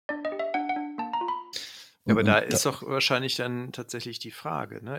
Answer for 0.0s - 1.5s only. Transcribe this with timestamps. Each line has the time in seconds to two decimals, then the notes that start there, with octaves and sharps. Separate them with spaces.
0.09 D4 D5
0.25 D#5
0.32 G4
0.39 E5
0.54 D4 F#5
0.69 F#5
0.76 D4
0.98 A#3 A5
1.13 A#5
1.21 F4
1.28 B5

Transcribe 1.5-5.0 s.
ja, aber da ist doch wahrscheinlich dann tatsächlich die Frage, ne?